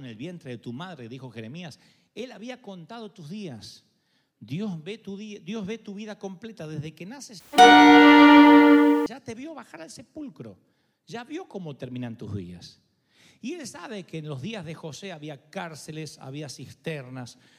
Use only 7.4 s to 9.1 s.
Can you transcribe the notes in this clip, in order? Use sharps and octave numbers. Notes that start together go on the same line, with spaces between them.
D4 A#4 F#5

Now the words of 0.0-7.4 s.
el vientre de tu madre, dijo Jeremías, Él había contado tus días. Dios ve tu, Dios ve tu vida completa. Desde que naces